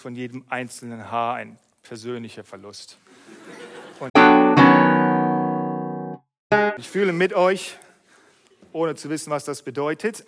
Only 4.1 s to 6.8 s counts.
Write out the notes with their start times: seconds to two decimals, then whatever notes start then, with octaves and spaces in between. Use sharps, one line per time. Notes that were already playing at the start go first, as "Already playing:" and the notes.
4.15 F#3 B3 D4 A4 C#5 G5
4.57 D#3 F#3 B3 C#4
6.52 G#3